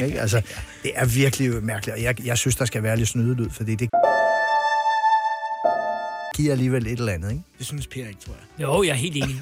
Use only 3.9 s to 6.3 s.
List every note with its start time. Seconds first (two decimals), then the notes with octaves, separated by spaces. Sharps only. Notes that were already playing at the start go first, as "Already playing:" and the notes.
3.93 F5
4.03 D5 E5 A5
5.64 D#5 F5 A5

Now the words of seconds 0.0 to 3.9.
Ikke? Altså, det er virkelig mærkeligt, og jeg, jeg synes, der skal være lidt snydelyd, fordi det